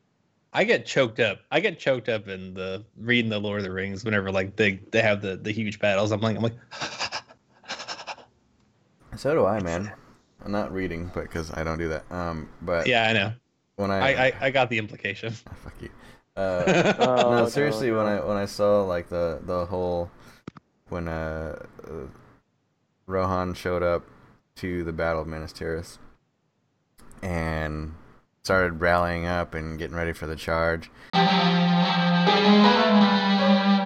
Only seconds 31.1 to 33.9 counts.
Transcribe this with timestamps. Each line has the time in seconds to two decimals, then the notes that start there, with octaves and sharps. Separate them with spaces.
31.14 F3 G4
31.26 F#3
31.37 F3
31.82 F#3
31.90 F3
32.27 G3 G#4
32.45 G#3
32.64 A#3 B4
32.76 A3
32.89 G#3
33.01 G3
33.39 C#5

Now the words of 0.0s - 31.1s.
I get choked up. I get choked up in the reading the Lord of the Rings whenever like they they have the the huge battles. I'm like I'm like So do I, man. I'm not reading, but because I don't do that. Um, but yeah, I know. when I I, I, I got the implication. fuck you. Uh, Oh, no, seriously, when I when I saw like the the whole when uh, uh Rohan showed up to the Battle of Minas Tirith and started rallying up and getting ready for the charge.